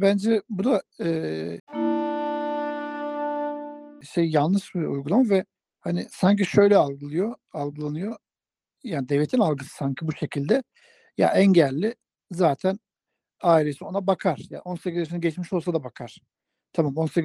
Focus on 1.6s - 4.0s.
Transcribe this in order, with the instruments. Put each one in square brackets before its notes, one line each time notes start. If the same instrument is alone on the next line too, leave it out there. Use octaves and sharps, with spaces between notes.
[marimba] A#3 E4 [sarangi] D4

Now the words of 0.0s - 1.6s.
bence bu da e,